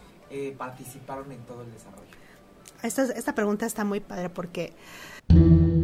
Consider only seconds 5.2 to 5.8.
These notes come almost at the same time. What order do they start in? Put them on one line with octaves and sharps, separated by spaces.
E2 D#3 E3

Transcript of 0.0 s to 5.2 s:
eh, participaron en todo el desarrollo. Esta, esta pregunta está muy padre porque